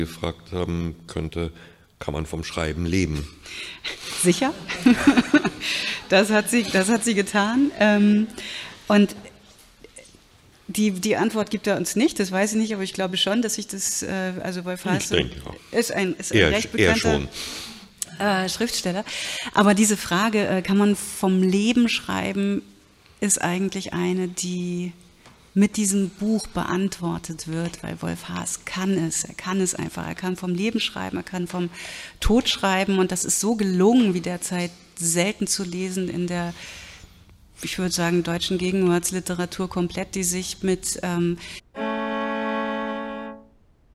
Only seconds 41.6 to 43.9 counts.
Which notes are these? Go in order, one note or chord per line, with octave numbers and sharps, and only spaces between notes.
A3 C#4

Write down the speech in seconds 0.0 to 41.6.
gefragt haben könnte, kann man vom Schreiben leben? Sicher. das, hat sie, das hat sie getan. Ähm, und die, die Antwort gibt er uns nicht, das weiß ich nicht, aber ich glaube schon, dass ich das, äh, also Wolf Haas ist ein, ist ein eher, recht bekannter äh, Schriftsteller. Aber diese Frage, äh, kann man vom Leben schreiben, ist eigentlich eine, die mit diesem Buch beantwortet wird, weil Wolf Haas kann es, er kann es einfach, er kann vom Leben schreiben, er kann vom Tod schreiben. Und das ist so gelungen, wie derzeit selten zu lesen in der ich würde sagen, deutschen Gegenwartsliteratur komplett, die sich mit ähm,